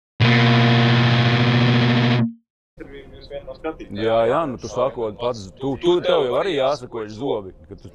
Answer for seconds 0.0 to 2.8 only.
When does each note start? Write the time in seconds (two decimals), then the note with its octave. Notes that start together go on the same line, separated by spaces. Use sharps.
0.21 B2 A#3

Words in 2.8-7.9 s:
Jā, jā, nu tu sākot pats, tu, tu tev jau arī jāsakož zobi, ka tu,